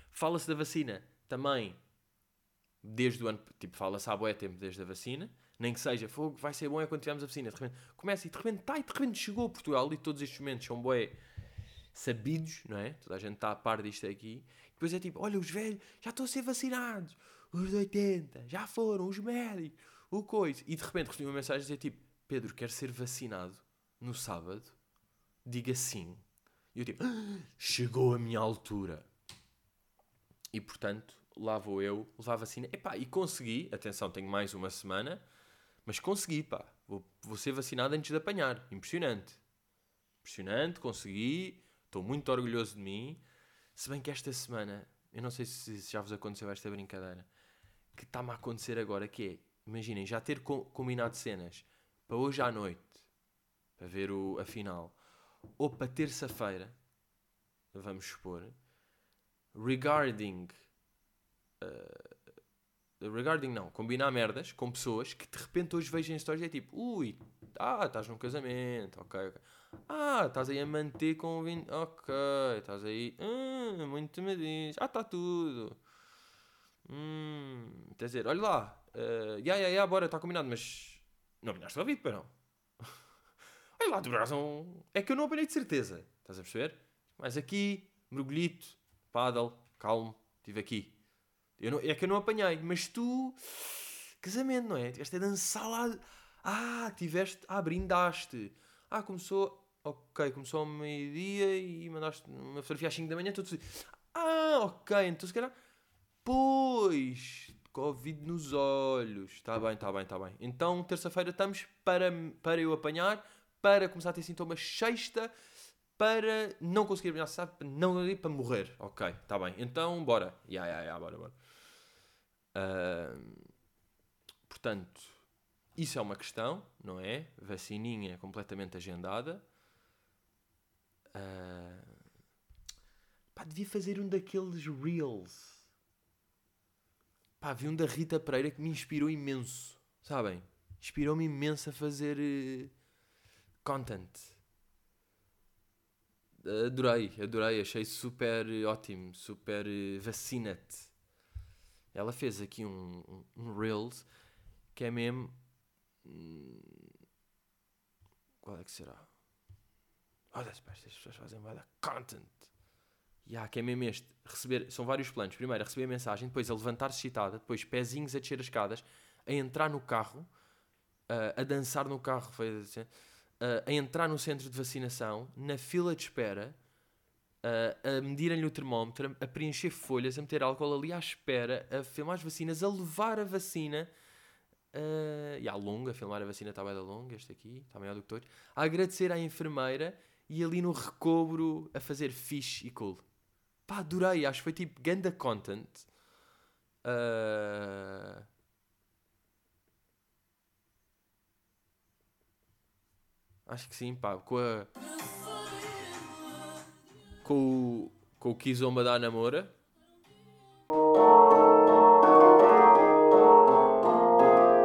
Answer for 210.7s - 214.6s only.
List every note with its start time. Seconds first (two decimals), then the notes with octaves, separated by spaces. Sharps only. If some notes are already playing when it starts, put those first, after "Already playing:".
Already playing: D#3
210.94 F#3 A3
211.30 D#3 A4
211.67 F#3 A3
212.03 D#3 F#4
212.15 F#4
212.20 F4
212.39 F#3 A3 G4
212.49 G#4
212.57 G4
212.75 D#3 G#4
213.11 F#3 A3
213.47 C3
213.83 F3 A#3
214.19 C3 G#4
214.37 G4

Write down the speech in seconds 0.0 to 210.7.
Fala-se da vacina também desde o ano. Tipo, fala-se há boé tempo desde a vacina. Nem que seja, fogo, vai ser bom é quando tivermos a vacina. De repente começa e de repente está e de repente chegou a Portugal e todos estes momentos são boé sabidos, não é? Toda a gente está a par disto aqui. E depois é tipo, olha, os velhos já estão a ser vacinados. Os de 80 já foram, os médicos, o coisa. E de repente recebi uma mensagem a dizer tipo, Pedro, quer ser vacinado no sábado? Diga sim. E eu tipo, ah, chegou a minha altura. E portanto, lá vou eu levar a vacina. Epá, e consegui, atenção, tenho mais uma semana, mas consegui, pá. Vou, vou ser vacinado antes de apanhar. Impressionante. Impressionante, consegui. Estou muito orgulhoso de mim. Se bem que esta semana, eu não sei se já vos aconteceu esta brincadeira, que está-me a acontecer agora, que é, imaginem, já ter combinado cenas para hoje à noite, para ver o, a final, ou para terça-feira, vamos supor, regarding. Uh, regarding não, combinar merdas com pessoas que de repente hoje vejam stories e é tipo, ui, ah, estás num casamento, ok, ok. Ah, estás aí a manter com o vinho, ok, estás aí, hum, muito me diz, ah, está tudo. Hum, quer dizer, olha lá, uh, ya, ya, bora, está combinado, mas não vinhaste David, para não. olha lá, tu razão, é que eu não apanhei de certeza, estás a perceber? Mas aqui, mergulhito, paddle, calmo, estive aqui. Eu não, é que eu não apanhei, mas tu, casamento, não é? Tiveste a dançar lá, ah, tiveste, ah, brindaste. Ah, começou, ok, começou ao meio-dia e mandaste uma fotografia às 5 da manhã, tudo Ah, ok, então se calhar, pois, Covid nos olhos. Está bem, está bem, está bem. Então, terça-feira estamos para, para eu apanhar, para começar a ter sintomas sexta, para não conseguir apanhar, sabe? Não ir para morrer. Ok, está bem. Então, bora. Ya, ya, ya, bora, bora. Portanto, isso é uma questão, não é? Vacininha completamente agendada. Uh... Pá, devia fazer um daqueles reels. Pá, vi um da Rita Pereira que me inspirou imenso. Sabem? Inspirou-me imenso a fazer uh, content. Adorei, adorei, achei super ótimo, super uh, vacinate. Ela fez aqui um, um, um Reels que é mesmo Hum, qual é que será? Olha, as pessoas fazem vai content. E há que é mesmo este. Receber, são vários planos. Primeiro, a receber a mensagem, depois a levantar-se excitada, depois pezinhos a descer as escadas, a entrar no carro, uh, a dançar no carro, uh, a entrar no centro de vacinação, na fila de espera, a medirem-lhe o termómetro, a preencher folhas, a meter álcool ali à espera, a filmar as vacinas, a levar a vacina Uh, e à longa, a filmar a vacina está bem da longa, este aqui, está maior do que todos. A agradecer à enfermeira e ali no recobro a fazer fixe e cool. Pá, adorei, acho que foi tipo ganda content. Uh... Acho que sim, pá, com a. Com o. Com o Kizomba da namora.